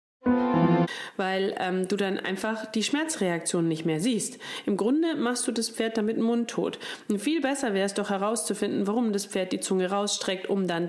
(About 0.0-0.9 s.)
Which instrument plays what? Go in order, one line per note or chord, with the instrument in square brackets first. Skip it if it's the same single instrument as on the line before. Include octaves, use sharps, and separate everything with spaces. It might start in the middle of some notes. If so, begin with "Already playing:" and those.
[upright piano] B3 [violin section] C4 F4 A4
[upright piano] E3
F3